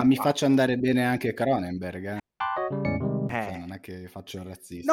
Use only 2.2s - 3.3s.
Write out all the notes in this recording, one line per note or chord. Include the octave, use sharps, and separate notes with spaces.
G5 A5 B5 C6 D6 F#6
F#4 C#5 D#5
C#3 G3
E2 A2 G#3 C#4 D5 C#7
C3 D#3 G3 G#3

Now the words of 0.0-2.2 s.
ma mi faccio andare bene anche Cronenberg, eh?